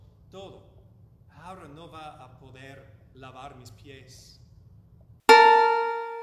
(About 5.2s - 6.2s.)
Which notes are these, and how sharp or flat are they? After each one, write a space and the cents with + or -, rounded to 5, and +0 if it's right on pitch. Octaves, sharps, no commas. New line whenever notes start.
A#4 -10 A5 +0